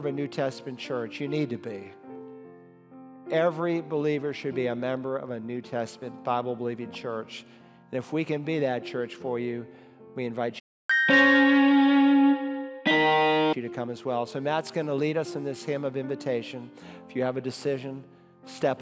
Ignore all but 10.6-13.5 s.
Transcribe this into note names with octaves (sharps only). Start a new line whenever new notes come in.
G6 A#6
C#4 C5 A#6
D#4 A#4 B6